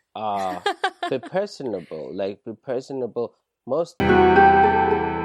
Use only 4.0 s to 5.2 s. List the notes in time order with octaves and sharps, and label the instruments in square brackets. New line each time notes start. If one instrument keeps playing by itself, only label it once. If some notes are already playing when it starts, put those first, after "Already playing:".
Already playing: [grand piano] E2 C3 E3 G3
[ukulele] F#4
G4
A4
A4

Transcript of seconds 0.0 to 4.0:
Uh be personable. Like be personable most